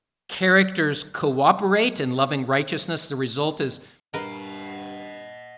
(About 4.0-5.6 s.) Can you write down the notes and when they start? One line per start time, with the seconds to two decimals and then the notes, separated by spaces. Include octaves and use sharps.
4.14 G2 A#4 B4 D#5 F#5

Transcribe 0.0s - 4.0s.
characters cooperate in loving righteousness, the result is